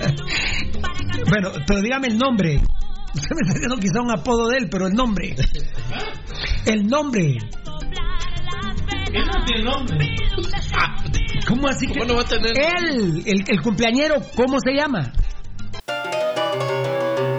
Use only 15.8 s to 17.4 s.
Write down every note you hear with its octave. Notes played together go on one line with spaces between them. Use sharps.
D4 F5
F3
D#5
B3
E3 D5
C3
C#5
C3
E3
B3
C3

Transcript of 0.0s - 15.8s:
bueno, pero dígame el nombre. Usted me está diciendo quizá un apodo de él, pero el nombre. El nombre. Él no tiene nombre. ¿Cómo así que? ¿Cómo no va a tener? Él, el, el cumpleañero, ¿cómo se llama?